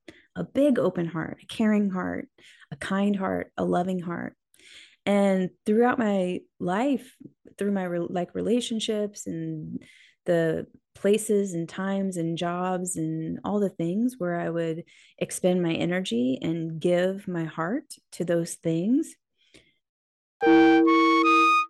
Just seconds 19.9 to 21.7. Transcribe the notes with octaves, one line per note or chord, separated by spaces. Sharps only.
E4 A#4 G5
C#6
D#6